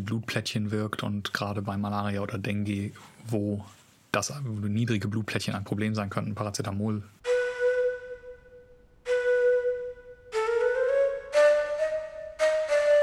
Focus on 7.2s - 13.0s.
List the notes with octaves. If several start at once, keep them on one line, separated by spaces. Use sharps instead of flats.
B4
B4
A4
A#4
B4
C5
C#5
D5
D#5
D#5
D5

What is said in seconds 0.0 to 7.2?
Blutplättchen wirkt und gerade bei Malaria oder Dengue, wo das niedrige Blutplättchen ein Problem sein könnten, Paracetamol